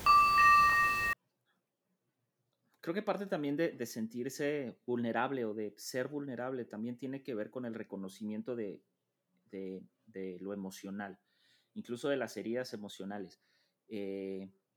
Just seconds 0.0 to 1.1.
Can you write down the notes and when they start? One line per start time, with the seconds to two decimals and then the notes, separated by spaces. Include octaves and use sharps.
0.06 D6
0.38 A#6 E7
0.70 D6